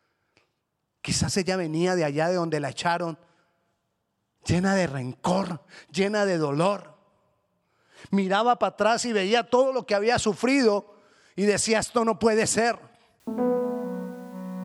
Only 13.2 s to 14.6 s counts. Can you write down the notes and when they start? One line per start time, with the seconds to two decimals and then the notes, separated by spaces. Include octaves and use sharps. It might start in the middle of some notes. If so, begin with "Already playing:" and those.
13.27 A3
13.37 F#3 B3
13.60 A3
13.84 F#3
14.30 F#3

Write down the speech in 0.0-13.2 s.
Quizás ella venía de allá de donde la echaron, llena de rencor, llena de dolor. Miraba para atrás y veía todo lo que había sufrido y decía, esto no puede ser.